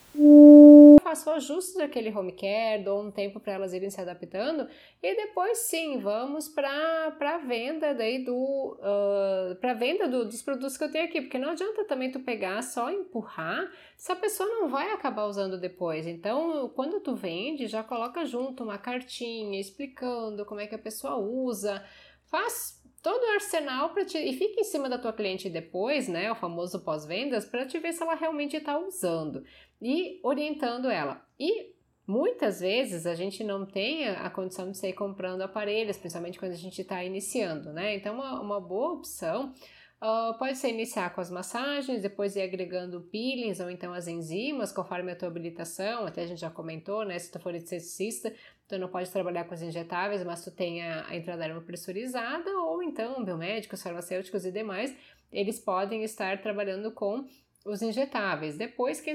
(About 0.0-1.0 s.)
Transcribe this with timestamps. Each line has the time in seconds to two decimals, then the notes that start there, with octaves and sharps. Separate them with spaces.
0.17 D4